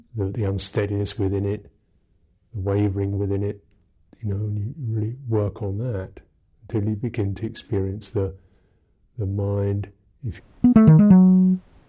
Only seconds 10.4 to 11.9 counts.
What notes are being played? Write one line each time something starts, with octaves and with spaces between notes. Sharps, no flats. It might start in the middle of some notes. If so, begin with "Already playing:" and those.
B3
A3
D#3
G#3
F#3